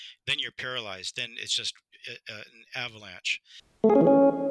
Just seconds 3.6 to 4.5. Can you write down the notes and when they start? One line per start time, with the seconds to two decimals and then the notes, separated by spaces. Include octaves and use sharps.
3.84 A3
3.90 G#4
3.95 C#4
4.01 E3
4.07 C#4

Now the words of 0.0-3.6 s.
then you're paralyzed. Then it's just a, a, an avalanche.